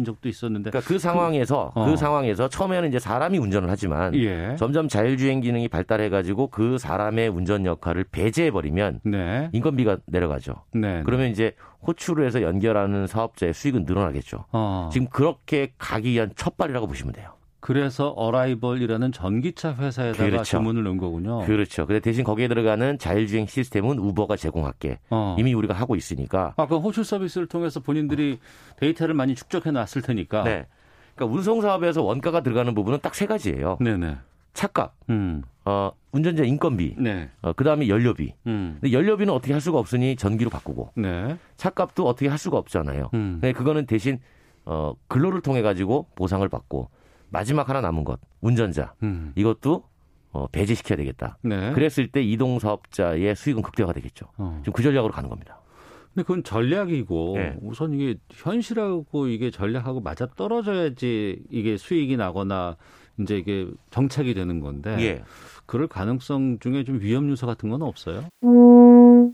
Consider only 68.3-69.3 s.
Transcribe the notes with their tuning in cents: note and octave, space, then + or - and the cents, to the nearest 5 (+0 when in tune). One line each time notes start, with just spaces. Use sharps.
B3 -35